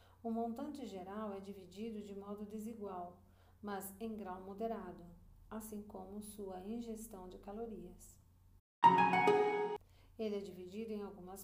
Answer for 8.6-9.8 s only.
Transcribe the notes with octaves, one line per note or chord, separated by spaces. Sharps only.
F2 C#3 F#3 A#5
G#5
F#5
G#4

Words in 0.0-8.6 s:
o montante geral é dividido de modo desigual, mas em grau moderado, assim como sua ingestão de calorias.